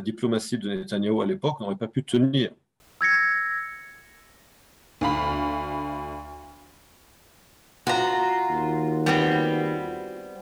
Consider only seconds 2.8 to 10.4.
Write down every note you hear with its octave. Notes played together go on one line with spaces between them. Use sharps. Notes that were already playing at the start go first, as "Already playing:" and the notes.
E6 G#6 A#6 C#7
D2 F5 B5
F4 F#4 A#5
D#2
G3 B3 C4